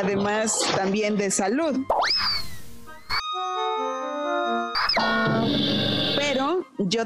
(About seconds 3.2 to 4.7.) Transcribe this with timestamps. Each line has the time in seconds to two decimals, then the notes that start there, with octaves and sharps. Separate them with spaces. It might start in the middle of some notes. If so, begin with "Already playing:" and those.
Already playing: D#6
3.34 F#4
3.56 A4
3.78 C4
4.01 D4
4.24 F4
4.46 A#3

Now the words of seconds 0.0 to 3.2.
además también de salud.